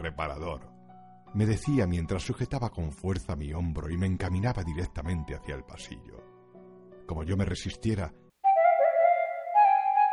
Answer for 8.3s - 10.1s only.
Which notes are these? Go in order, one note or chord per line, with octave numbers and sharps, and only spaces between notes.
G5
E5
F5
C#5
E5
E5
F5
G#5
G5
G#5